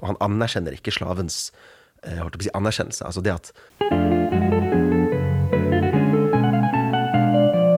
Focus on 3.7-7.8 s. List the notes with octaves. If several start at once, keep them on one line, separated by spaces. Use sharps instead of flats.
G#4
F2 F3 A3 D4 F4
F4
F#2 F3 G#3 F#4
F#4
A4
F#4
F2 F3 B3 D4 G#4
A4
F#2 C#3 B4
F#2 D3 F#3 A3 B4
F4
F#4
D3 G#3 C#4 G#4
A4
B2 G#3 C#4 G#5
F#5
F5
G#5
B2 A3 C#4 A5
F#5
B2 G#3 D4 F5
D5
F3 D5